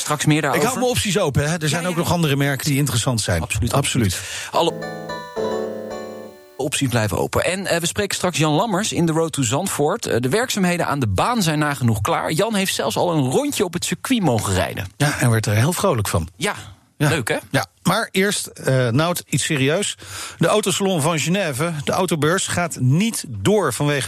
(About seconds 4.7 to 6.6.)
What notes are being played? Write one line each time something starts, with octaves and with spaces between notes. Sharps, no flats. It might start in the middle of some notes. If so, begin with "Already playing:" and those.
Already playing: G#2 E3 A3
D5 F#5
B4 D5
G#2 F#3 A3 A4
B4
F#4 A4
D4 F#4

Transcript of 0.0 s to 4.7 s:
straks meer daarover. Ik hou mijn opties open, hè. Er zijn ja, ook nog andere merken die interessant zijn. Absoluut. absoluut. Alle